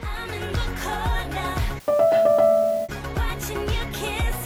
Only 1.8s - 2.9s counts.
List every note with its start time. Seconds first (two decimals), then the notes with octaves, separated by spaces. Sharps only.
1.88 D5
1.99 E5
2.12 E5
2.25 D5
2.38 E5